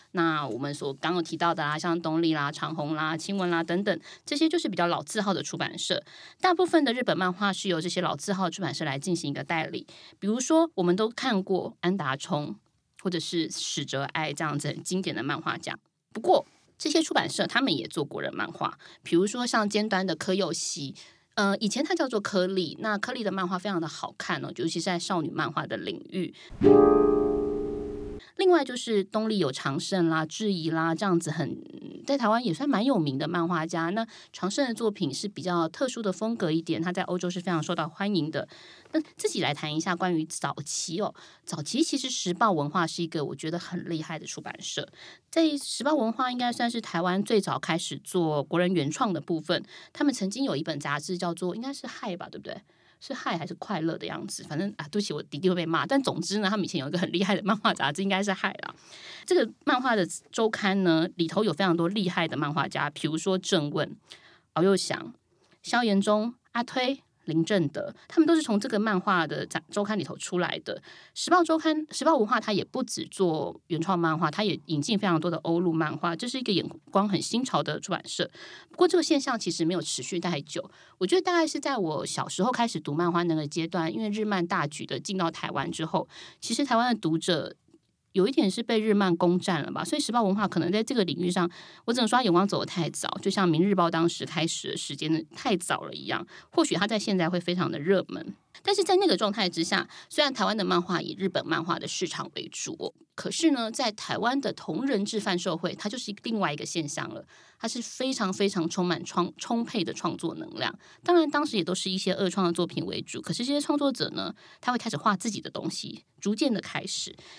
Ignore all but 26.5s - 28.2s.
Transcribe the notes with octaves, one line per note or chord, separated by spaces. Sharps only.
A3 A#3 D4 F4 G4 G#4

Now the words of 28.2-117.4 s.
另外就是东立有长胜啦、质疑啦这样子，很在台湾也算蛮有名的漫画家。那长胜的作品是比较特殊的风格一点，他在欧洲是非常受到欢迎的。那自己来谈一下关于早期哦，早期其实时报文化是一个我觉得很厉害的出版社，在时报文化应该算是台湾最早开始做国人原创的部分。他们曾经有一本杂志叫做应该是嗨吧，对不对？是害还是快乐的样子？反正啊，对不起，我的确会被骂。但总之呢，他们以前有一个很厉害的漫画杂志，应该是害啦。这个漫画的周刊呢，里头有非常多厉害的漫画家，比如说正问、敖又祥、萧炎中、阿推、林正德，他们都是从这个漫画的杂周刊里头出来的。时报周刊、时报文化，它也不只做原创漫画，它也引进非常多的欧陆漫画，这是一个眼光很新潮的出版社。不过这个现象其实没有持续太久，我觉得大概是在我小时候开始读漫画那个阶段，因为日漫大举的进到台湾之后，其实台湾的读者。有一点是被日漫攻占了吧，所以时报文化可能在这个领域上，我只能说眼光走得太早，就像明日报当时开始的时间太早了一样。或许它在现在会非常的热门，但是在那个状态之下，虽然台湾的漫画以日本漫画的市场为主，可是呢，在台湾的同人制贩售会，它就是另外一个现象了。它是非常非常充满创充沛的创作能量。当然，当时也都是一些二创的作品为主，可是这些创作者呢，他会开始画自己的东西，逐渐的开始。